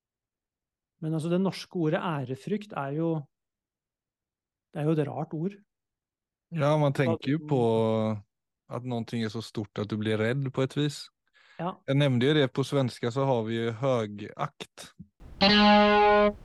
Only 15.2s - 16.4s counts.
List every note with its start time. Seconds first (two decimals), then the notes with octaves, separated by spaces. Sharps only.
15.42 G3
15.49 G#3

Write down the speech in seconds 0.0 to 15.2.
Men altså, det norske ordet ærefrykt er jo Det er jo et rart ord. Ja, man tenker jo på at noe er så stort at du blir redd, på et vis. Ja. Jeg nevnte jo det på svenska, så har vi jo høgakt.